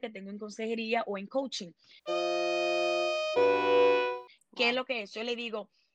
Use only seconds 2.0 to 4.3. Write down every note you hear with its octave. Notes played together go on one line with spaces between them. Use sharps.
F3 D#5
G2 F#4 B4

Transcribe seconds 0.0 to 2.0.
que tengo en consejería o en coaching.